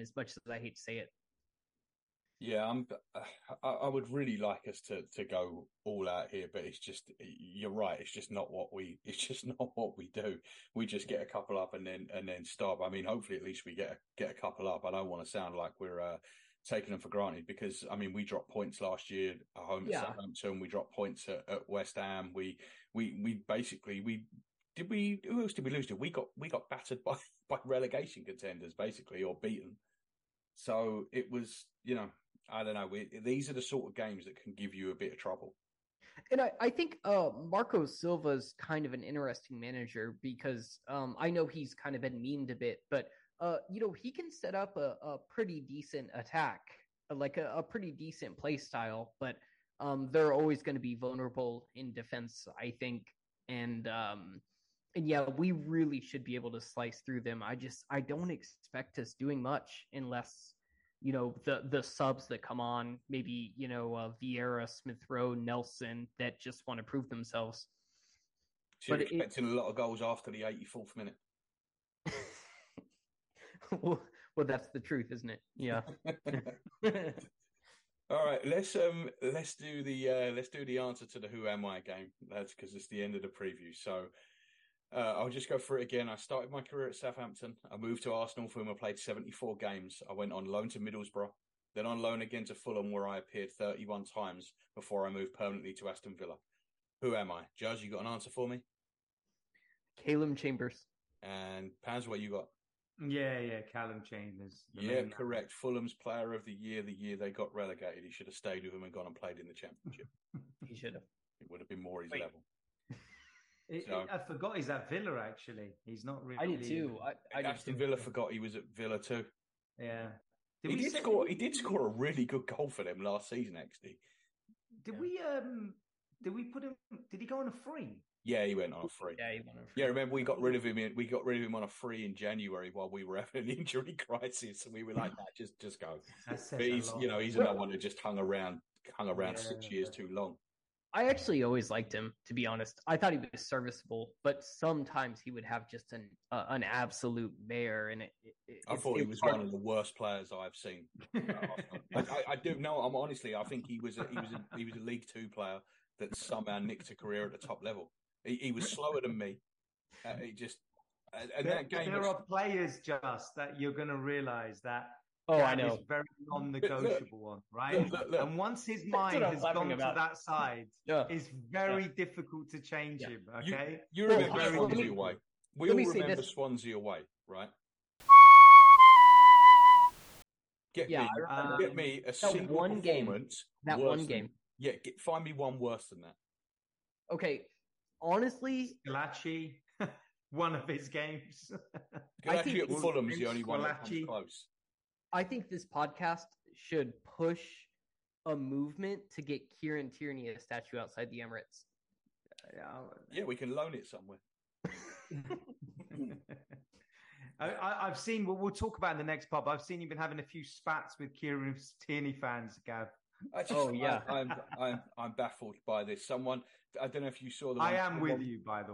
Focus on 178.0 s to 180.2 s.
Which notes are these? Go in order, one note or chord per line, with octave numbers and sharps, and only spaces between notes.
C#6
C6
B5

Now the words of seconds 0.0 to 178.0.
as much as I hate to say it. Yeah, I'm. I, would really like us to to go all out here, but it's just you're right. It's just not what we. It's just not what we do. We just get a couple up and then and then stop. I mean, hopefully at least we get a, get a couple up. I don't want to sound like we're uh, taking them for granted because I mean we dropped points last year at home at Yeah. Southampton. We dropped points at, at West Ham. We we we basically we did we who else did we lose to? We got we got battered by by relegation contenders basically or beaten. So it was you know I don't know. These are the sort of games that can give you a bit of trouble. And I, I think uh, Marco Silva's kind of an interesting manager because um, I know he's kind of been memed a bit, but uh, you know he can set up a, a pretty decent attack, like a, a pretty decent play style, but um, they're always going to be vulnerable in defense, I think, and um, and yeah, we really should be able to slice through them. I just I don't expect us doing much unless you know the the subs that come on, maybe you know uh, Vieira, Smith Rowe, Nelson that just want to prove themselves. So you're But it- expecting a lot of goals after the 84th minute. well, well, that's the truth, isn't it? Yeah. All right, let's um let's do the uh let's do the answer to the who am I game. That's because it's the end of the preview. So uh, I'll just go through it again. I started my career at Southampton. I moved to Arsenal, for whom I played 74 games. I went on loan to Middlesbrough, then on loan again to Fulham, where I appeared 31 times before I moved permanently to Aston Villa. Who am I? Judge, you got an answer for me? Caleb Chambers. And Pans, what you got? Yeah, yeah, Callum Chambers. Yeah, main- correct. Fulham's player of the year, the year they got relegated. He should have stayed with them and gone and played in the championship. He should have. It would have been more his Wait. level. It- So- it- I forgot he's at Villa. Actually, he's not really. I did too. I, I did Aston too. Villa forgot he was at Villa too. Yeah. he did say- score. He did score a really good goal for them last season. Actually, Did Yeah. we um? Did we put him? Did he go on a free? yeah, he went on a free. Yeah, he won it. Yeah, remember we got rid of him. In, we got rid of him on a free in January while we were having an injury crisis, and we were like, "Nah, just just go." That says But a he's, lot. you know, he's another one who just hung around, hung around six Yeah. years too long. I actually always liked him, to be honest. I thought he was serviceable, but sometimes he would have just an uh, an absolute bear, and it. it I it's- thought he was hard- one of the worst players I've seen. I, I, I do know. I'm honestly. I think he was a, he was a, he was a League Two player that somehow nicked a career at the top level. He, he was slower than me. Uh, he just and, and there, that game. there was- are players just that you're going to realize that. Oh, I that know. is very non-negotiable one, right? Look, look, look. And once his mind has gone about. to that side, Yeah. it's very difficult to change Yeah. him. Okay. You Well, remember let me- Swansea away? We all remember this. Swansea away, right?